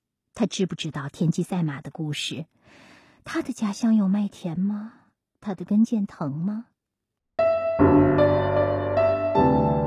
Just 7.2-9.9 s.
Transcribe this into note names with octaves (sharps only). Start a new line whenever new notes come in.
E5
G1 G2 F#3
D5
D5
E5
D2 C3 E3 G3 A5